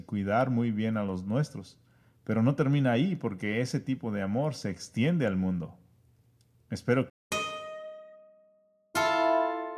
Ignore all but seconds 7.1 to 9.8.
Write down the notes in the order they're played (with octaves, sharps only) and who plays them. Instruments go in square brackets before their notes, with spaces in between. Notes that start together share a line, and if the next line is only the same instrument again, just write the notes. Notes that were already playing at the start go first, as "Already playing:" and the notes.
[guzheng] D#5
[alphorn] E4 [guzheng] F4 A4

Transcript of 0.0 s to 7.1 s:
cuidar muy bien a los nuestros. Pero no termina ahí porque ese tipo de amor se extiende al mundo. Espero